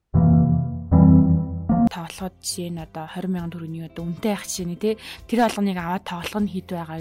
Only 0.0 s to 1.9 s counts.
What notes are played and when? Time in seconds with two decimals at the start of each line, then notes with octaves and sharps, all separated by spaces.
0.14 F2 C3 E3 A#3
0.92 F2 E3 G3 C4
1.69 F3 A#3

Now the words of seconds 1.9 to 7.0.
тоглоход жишээ нь одоо 20 сая төгрөгийн одоо үнэтэй ах жишээ нь тий тэр болгоныг аваад тоглох нь хэд байгаа